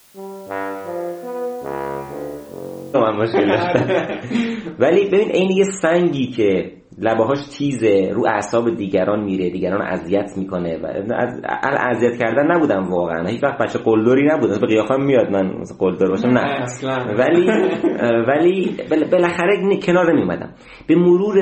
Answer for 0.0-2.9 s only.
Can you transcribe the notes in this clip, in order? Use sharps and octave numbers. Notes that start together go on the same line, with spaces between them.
G3
G2
F3
B3
C#2
D2
F#1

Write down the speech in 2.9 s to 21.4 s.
با من مشکل داشتن. ولی ببین این یه سنگی که لبهاش تیزه رو اعصاب دیگران میره دیگران اذیت می‌کنه و از اذیت کردن نبودم واقعا. هیچ وقت بچه قلدری نبودم. به قیافم میاد من قلدر باشم. نه. ولی ولی بالاخره کنار نمیومدم به مرور